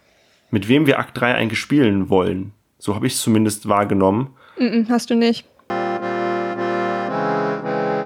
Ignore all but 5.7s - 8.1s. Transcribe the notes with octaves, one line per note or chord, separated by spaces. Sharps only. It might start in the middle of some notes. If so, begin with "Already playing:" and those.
Already playing: A#2 G3 C4 F4
A#2 G3 C4 F4
A#2 G3 C4 F4
C#3 E3 G#3 C4
C#3 E3 G#3 C4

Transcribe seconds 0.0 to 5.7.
mit wem wir Akt 3 eigentlich spielen wollen. So habe ich es zumindest wahrgenommen. Mm, hast du nicht.